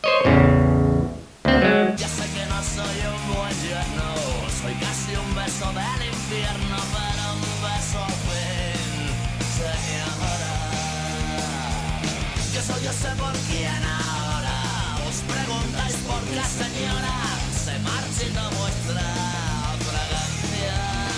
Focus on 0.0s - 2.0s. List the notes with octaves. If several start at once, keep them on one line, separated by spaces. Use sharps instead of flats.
C5 C#5 D#5
A1 E2 C#3
D2 C4
F#3 G#3